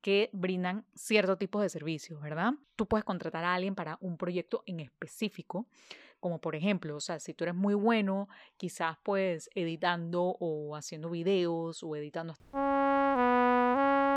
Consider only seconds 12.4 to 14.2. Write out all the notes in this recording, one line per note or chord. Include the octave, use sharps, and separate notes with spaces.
C#4
B3
C#4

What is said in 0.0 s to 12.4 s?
que brindan cierto tipo de servicios, ¿verdad? Tú puedes contratar a alguien para un proyecto en específico, como por ejemplo, o sea, si tú eres muy bueno, quizás pues editando o haciendo videos o editando